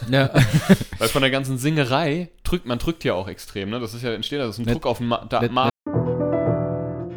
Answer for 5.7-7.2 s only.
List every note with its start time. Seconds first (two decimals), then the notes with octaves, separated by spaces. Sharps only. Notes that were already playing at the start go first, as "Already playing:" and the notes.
5.86 D4
5.93 E2 B2 E4
6.06 B3 B4
6.19 D4 D5
6.32 E4 E5
6.46 E2 B2 D4 D5
6.98 F3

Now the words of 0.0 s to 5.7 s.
ja. Weil von der ganzen Singerei drückt man drückt ja auch extrem. Ne? Das ist ja entsteht, das ist ein Nicht- Druck auf den Ma da, Nicht, Magen.